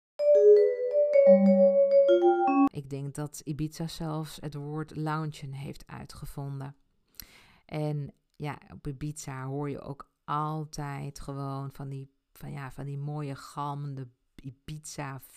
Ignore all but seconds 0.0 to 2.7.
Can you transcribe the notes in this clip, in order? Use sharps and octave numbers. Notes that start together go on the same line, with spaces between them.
D5
G#4
B4
D5
C#5
G3
C#5
C#5
F4
G5
C#4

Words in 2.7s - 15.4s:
ik denk dat Ibiza zelfs het woord loungen heeft uitgevonden. En ja, op Ibiza hoor je ook altijd gewoon van die, van, ja, van die mooie galmende Ibiza